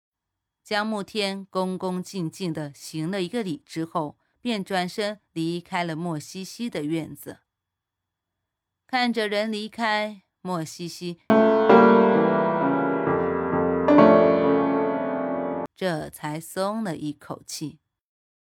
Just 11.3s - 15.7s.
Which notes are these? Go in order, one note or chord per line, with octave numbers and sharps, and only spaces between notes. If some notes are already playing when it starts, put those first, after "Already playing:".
Already playing: C#2 A3
C#2 G3 A#3
E3
C#3
F2
F2
D4
F3 A3 C#4
C#3